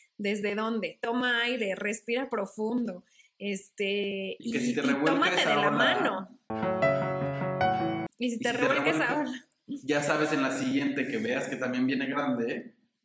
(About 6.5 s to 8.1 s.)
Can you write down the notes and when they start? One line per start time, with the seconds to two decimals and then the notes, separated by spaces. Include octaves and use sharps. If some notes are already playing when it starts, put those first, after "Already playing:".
Already playing: A2 A3
6.63 F#3
6.82 C#3 E5
7.02 F#3
7.21 C#3
7.41 F#3
7.60 A2 F#5
7.80 E3